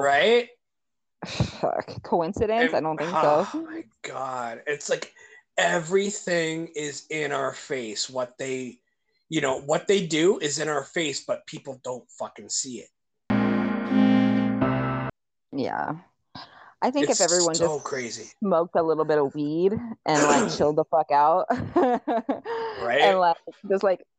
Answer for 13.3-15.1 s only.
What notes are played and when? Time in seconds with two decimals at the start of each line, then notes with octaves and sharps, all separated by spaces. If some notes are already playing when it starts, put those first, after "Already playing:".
Already playing: A#1 A#2 G#3 C4
13.88 G#3 C4
14.61 C2 C3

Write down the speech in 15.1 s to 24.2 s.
Yeah. I think it's if everyone so just crazy. smoked a little bit of weed and like chilled the fuck out, Right? And like just like